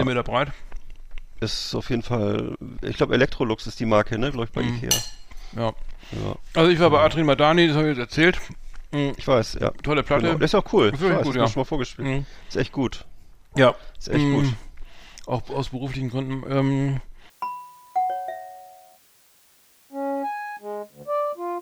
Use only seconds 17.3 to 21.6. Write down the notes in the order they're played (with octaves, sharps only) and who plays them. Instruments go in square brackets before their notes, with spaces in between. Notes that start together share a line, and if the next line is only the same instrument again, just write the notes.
[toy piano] B5
F#5
C#5
E5
[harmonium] C#4
G#5
G#3
D2
D5
F4